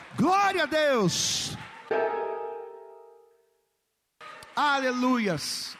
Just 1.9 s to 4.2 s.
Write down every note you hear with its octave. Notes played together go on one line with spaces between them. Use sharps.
G4 A4 A#4 D#5 E5 G#5